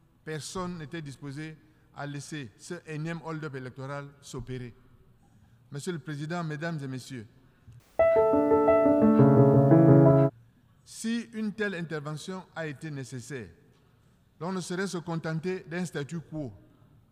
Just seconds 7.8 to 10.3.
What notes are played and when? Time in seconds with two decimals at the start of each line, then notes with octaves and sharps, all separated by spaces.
7.99 E5
8.16 A4
8.33 D4
8.51 A4
8.68 E5
8.85 D4
9.02 A3
9.19 C#3
9.37 C#3
9.54 C#3
9.71 E3
9.88 C#3
10.06 E4